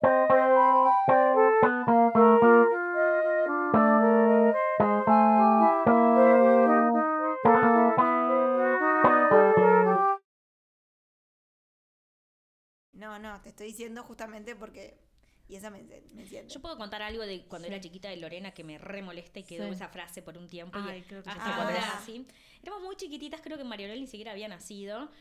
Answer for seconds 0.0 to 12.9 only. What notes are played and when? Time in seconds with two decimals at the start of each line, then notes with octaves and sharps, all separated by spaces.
0.03 C4 D#5
0.30 C4 C5
0.56 B5
0.82 G5
1.09 C4 D5
1.35 A4
1.62 B3 A5
1.88 A#3 F5
2.15 A3 A#4
2.41 A#3 F4
2.69 F4
2.95 D#5
3.21 F4
3.48 D4
3.74 A3 D5
4.00 A#4
4.27 D#5
4.53 C5
4.80 G#3 C5
5.07 A3 G#5
5.33 G4
5.60 E4
5.87 A#3 E4
6.13 C5
6.39 G4
6.66 D#4
6.92 D#4
7.19 C5
7.45 A#3 A4
7.55 B3
7.63 A#3
7.72 E4
7.98 B3 E4
8.25 C5
8.52 F#4
8.78 D#4
9.04 B3 D5
9.31 G3 A4
9.57 F#3 A#4
9.83 G4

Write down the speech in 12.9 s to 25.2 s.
No, no, te estoy diciendo justamente porque... Y esa me, me enciende. Yo puedo contar algo de cuando era chiquita de Lorena que me re molesta y quedó Sí. esa frase por un tiempo. Ay, y creo que hasta sé cuál ahora, es. sí. Éramos muy chiquititas, creo que Mariolel ni siquiera había nacido.